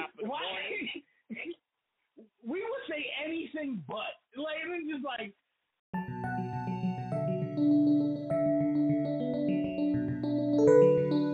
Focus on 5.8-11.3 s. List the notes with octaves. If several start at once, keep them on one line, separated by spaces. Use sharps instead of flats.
F#3 A5
B2
B2 F#5
F#3
B2
F#3
F#3
B2
D3 E5
F#3
D3
D4
D4
D4
D4
D4
D3 E5
D3
D3
D4
D3
D4
B3
D4
F#3
F#3
D4
B2
B2
D4
D4
D4
A4
D3 B4
F#3
D3
D4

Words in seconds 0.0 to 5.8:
Say top of the Why? we would say anything but. Like it was just like